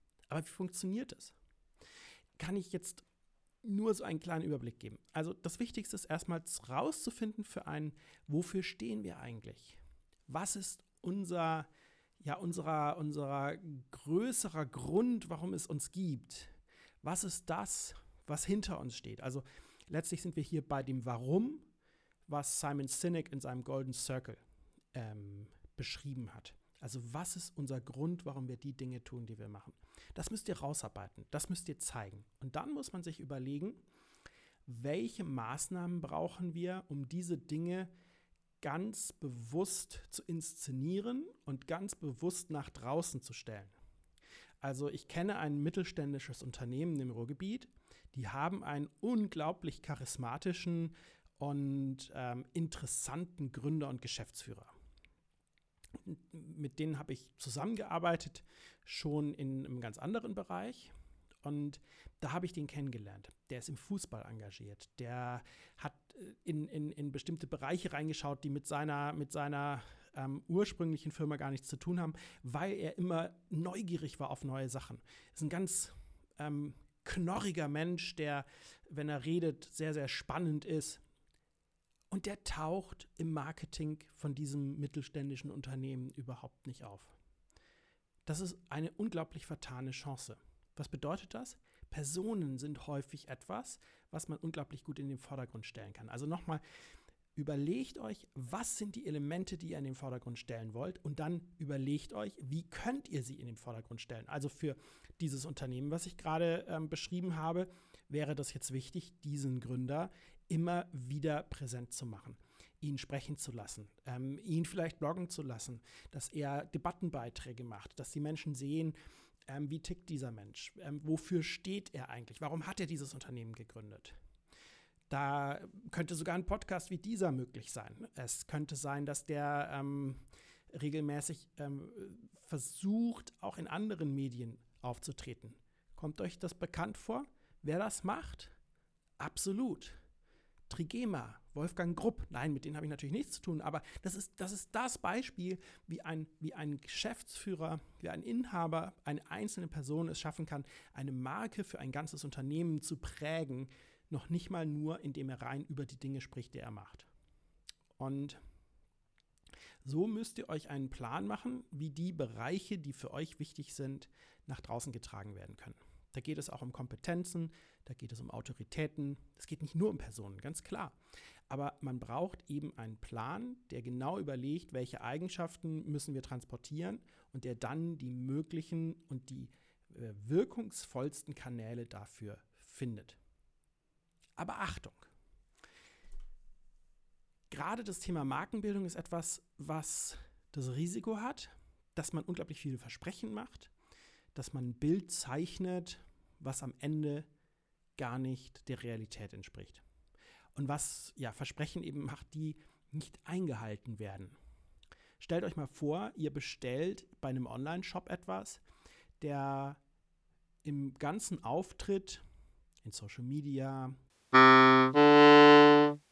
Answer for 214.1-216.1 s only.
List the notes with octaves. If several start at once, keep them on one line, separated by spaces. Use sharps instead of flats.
C3
D3